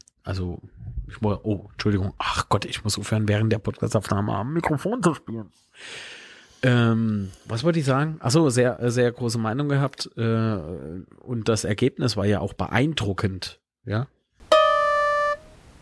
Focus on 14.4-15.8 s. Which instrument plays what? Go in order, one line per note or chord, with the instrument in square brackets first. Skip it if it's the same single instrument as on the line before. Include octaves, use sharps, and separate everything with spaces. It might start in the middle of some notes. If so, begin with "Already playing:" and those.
[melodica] D5 [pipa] D#5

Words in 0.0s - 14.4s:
also, ich muss, oh, Entschuldigung, ach Gott, ich muss aufhören, während der Podcastaufnahme am Mikrofon zu spielen. Ähm, was wollte ich sagen? Ach so, sehr, sehr große Meinung gehabt. Äh, und das Ergebnis war ja auch beeindruckend, ja.